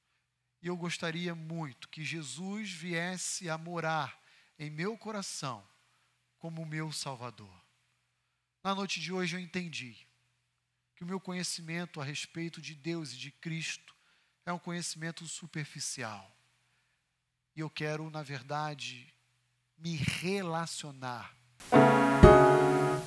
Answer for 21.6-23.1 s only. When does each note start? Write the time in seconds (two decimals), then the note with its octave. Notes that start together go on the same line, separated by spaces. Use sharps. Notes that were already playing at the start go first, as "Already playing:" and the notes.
21.72 C#3 A3 B3
22.23 D3 F#4 G#4 D#5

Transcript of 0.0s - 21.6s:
E eu gostaria muito que Jesus viesse a morar em meu coração como meu Salvador. Na noite de hoje eu entendi que o meu conhecimento a respeito de Deus e de Cristo é um conhecimento superficial. E eu quero, na verdade, me relacionar